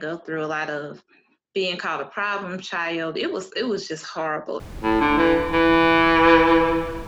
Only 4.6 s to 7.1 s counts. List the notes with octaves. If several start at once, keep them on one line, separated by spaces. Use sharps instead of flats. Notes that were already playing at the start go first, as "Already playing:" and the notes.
A2
D3
E3
E3